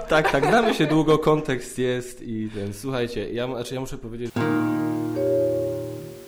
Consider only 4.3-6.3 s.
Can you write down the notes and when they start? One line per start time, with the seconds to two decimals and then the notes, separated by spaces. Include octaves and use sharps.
4.36 A#2 D#3
5.14 F2 G4 C#5